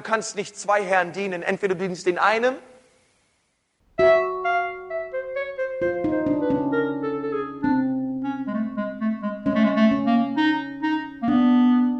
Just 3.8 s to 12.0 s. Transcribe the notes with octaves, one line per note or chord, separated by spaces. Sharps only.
F#4 E5
F5
E5
C5
C#5
C5
F4 C5
D#4
C5
D4
B4
C#4
A#4
A4
A4
G#4
C4 D4
C#4
G#3
A3
G#3
A3
G#3
G#3 C#4
A3
G#3
A3
C#4
A#3
D#4
D#4
A#3
B3 D4